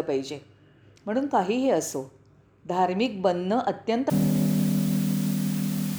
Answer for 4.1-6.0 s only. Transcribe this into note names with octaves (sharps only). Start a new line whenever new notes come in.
D#3 G3 B3 C#4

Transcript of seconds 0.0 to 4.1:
पाहिजे. म्हणून काहीही असो धार्मिक बनणं अत्यंत